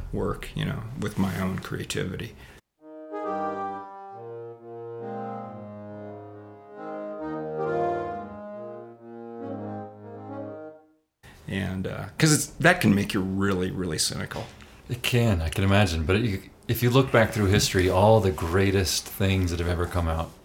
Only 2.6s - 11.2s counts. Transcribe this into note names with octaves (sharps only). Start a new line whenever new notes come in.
D#3
G#4
G2 G4
G3
A#2
A#2
G#3 C4
G#2
C#3
G#3
D#3 C4
D#2 D#4
G4
G2 F4
G#3
A#2
A#2
G#2 C#4
C4
A#3
C4
G#2
A#3
C4
D#3 C#4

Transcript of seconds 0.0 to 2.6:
work, you know, with my own creativity.